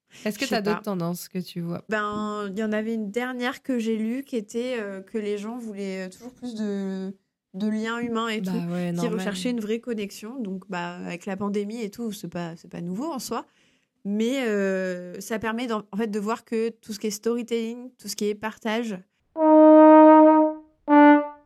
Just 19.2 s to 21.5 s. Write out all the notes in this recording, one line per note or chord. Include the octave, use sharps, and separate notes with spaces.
D#4
D4